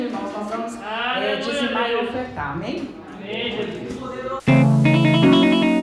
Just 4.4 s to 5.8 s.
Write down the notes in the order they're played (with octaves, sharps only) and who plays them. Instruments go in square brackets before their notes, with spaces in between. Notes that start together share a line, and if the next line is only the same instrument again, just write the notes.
[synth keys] C#3 E3 A3 [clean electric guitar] C4
[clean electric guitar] D#4
E4
D#4
E4
[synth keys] F#3 A#3 C#4 F#4 [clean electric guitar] D#4
[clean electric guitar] E4
D#4
E4
D#4